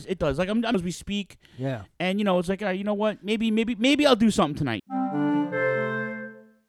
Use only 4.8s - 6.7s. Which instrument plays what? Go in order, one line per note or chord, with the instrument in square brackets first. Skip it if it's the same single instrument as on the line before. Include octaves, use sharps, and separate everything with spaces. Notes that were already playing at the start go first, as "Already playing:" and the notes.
[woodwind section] G3 C4
D3 D4
F3
C3 A4 C5
A3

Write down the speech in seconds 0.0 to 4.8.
It does. Like I'm, as we speak. Yeah. And you know, it's like, right, you know what? Maybe, maybe, maybe I'll do something tonight.